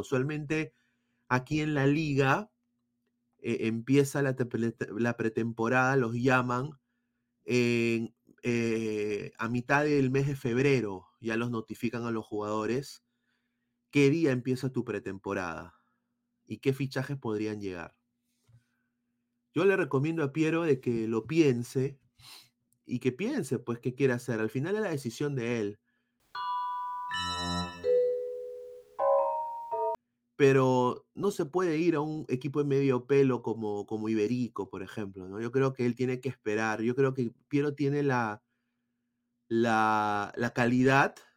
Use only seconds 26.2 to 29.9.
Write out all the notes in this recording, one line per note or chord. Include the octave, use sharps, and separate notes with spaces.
B5 D6 F#6
F2 E6 A6 A#6 F#7
G#4 B4
C#5 D#5 G5 G#5 B5 C6
A#5
A4 E5 A#5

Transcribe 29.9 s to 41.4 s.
Pero no se puede ir a un equipo de medio pelo como, como Iberico, por ejemplo. ¿no? Yo creo que él tiene que esperar. Yo creo que Piero tiene la, la, la calidad